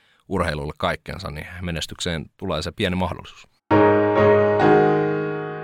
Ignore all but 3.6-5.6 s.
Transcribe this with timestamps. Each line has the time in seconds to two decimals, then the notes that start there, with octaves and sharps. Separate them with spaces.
3.71 G#2 G#3 D#4 A#4 C#5
4.15 G#2 G#3 D#4 A#4 C#5
4.60 D#3 G#3 F#4